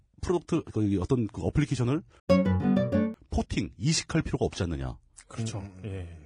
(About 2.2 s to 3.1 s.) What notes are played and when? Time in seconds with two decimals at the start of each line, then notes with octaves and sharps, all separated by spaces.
2.29 F#3 C#4 C#5
2.45 F#2 B4
2.60 D3 G3 B3
2.76 B2 D5
2.92 A3 D4 C#5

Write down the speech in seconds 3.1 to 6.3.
porting 이식할 필요가 없지 않느냐. 그렇죠. 예.